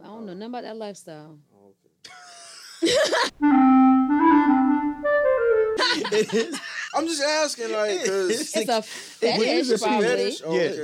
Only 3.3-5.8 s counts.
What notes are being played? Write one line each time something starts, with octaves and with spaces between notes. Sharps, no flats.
D4
C4
D4
E4
D4
C4
D4
D5
C5
A#4
A4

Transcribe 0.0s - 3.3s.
I don't know nothing about that lifestyle. Oh, okay.